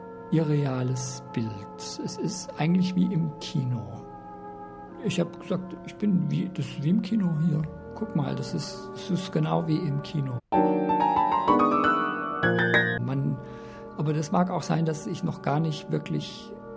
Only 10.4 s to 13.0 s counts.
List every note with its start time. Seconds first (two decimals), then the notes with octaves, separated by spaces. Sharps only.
10.52 D#3 F#3 A#3 D4 G5 A5
10.89 A5
11.00 G#5 A#5
11.16 A5 B5
11.32 A#5 C6
11.48 D#3 G#3 B3 D4 B5 C#6
11.59 C#6 D#6
11.71 D6 E6
11.84 E6 F#6
12.43 A#2 F3 A#3 F#6 G#6
12.59 G6 A6
12.74 G#6 A#6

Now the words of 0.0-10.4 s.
irreales Bild. Es ist eigentlich wie im Kino. Ich habe gesagt, ich bin wie, das ist wie im Kino hier. Guck mal, das ist, das ist genau wie im Kino.